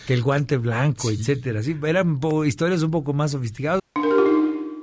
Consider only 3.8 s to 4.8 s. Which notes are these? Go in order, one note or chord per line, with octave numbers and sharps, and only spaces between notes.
D4
A#4
G4
F4
D#4